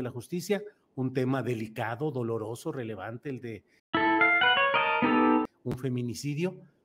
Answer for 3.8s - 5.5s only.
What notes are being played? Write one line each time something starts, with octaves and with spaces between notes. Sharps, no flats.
E4 A4
F5
B4 F#5
C#5
A#4 D#5 F#5 A5
B3 D#4 G4 A4